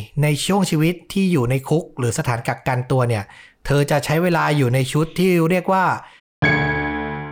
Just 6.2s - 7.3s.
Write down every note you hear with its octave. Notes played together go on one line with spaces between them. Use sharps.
D2 G#6 C#7